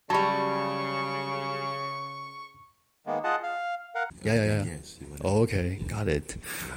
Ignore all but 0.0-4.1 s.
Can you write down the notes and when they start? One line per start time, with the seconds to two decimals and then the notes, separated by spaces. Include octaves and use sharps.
0.10 C#3 F#3 G3 A5 B5 C#6
3.06 D#3 G#3 A#3 B3
3.24 F4 G#4 D#5 F#5 A5
3.43 F5 F6
3.95 A#4 F5 F#5